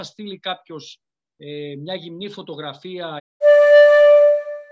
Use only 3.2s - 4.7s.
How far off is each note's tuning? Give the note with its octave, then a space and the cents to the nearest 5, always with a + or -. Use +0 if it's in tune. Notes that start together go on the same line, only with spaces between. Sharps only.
D5 +0